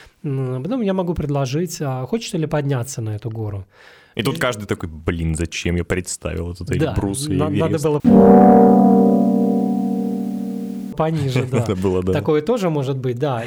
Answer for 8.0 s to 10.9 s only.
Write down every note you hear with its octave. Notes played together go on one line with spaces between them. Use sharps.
G3 A#3 B3 C#4